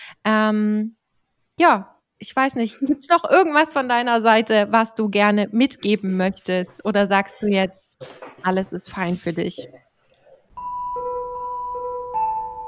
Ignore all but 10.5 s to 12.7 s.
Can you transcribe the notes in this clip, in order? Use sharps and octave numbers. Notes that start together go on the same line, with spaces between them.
B5
B4
B5
B4
A5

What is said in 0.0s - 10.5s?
Ähm, ja, ich weiß nicht, gibt es noch irgendwas von deiner Seite, was du gerne mitgeben möchtest? Oder sagst du jetzt, alles ist fein für dich?